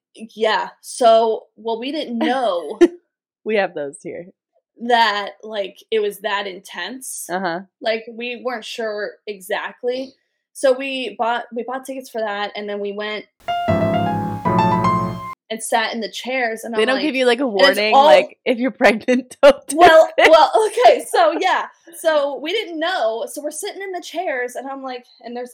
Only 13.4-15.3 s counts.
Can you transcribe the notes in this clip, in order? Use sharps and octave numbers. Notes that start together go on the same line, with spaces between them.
F5
A1 G#2 F3 E5
E5
F5
G#5
B1 A2 F3 B5
A5
B5
C6